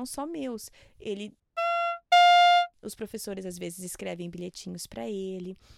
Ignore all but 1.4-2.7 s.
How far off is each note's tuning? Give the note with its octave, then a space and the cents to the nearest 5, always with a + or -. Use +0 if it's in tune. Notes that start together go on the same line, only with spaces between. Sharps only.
F5 -35
F5 +15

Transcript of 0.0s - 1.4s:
só meus. Ele,